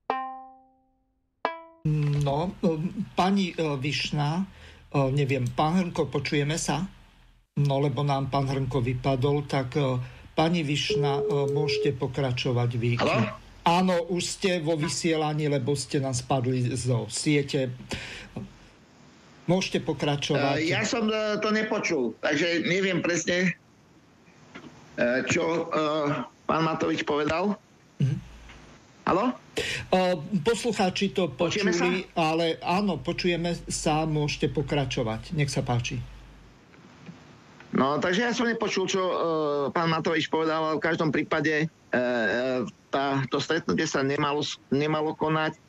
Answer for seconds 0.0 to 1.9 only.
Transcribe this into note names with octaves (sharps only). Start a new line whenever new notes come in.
C4
E4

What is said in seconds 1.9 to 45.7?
No, pani e, Višna, e, neviem, pán Hrnko, počujeme sa? No, lebo nám pán Hrnko vypadol, tak e, pani Višna, môžete pokračovať vy. Halo? Áno, už ste vo vysielaní, lebo ste nám spadli zo siete. Môžete pokračovať. Uh, ja som uh, to nepočul, takže neviem presne, uh, čo pán Matovič povedal. Haló? Uh, poslucháči to počuli, ale áno, počujeme sa, môžete pokračovať. Nech sa páči. No, takže ja som nepočul, čo uh, pán Matovič povedal, ale v každom prípade uh, tá, to stretnutie sa nemalo, nemalo konať,